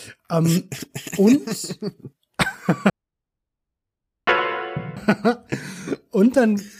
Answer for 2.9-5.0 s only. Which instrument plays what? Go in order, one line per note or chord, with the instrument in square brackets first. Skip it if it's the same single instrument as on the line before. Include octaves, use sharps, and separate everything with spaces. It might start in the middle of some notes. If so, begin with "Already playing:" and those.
[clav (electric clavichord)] F4 F#4 A4 B4 C#5 F5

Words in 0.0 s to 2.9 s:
Ähm, und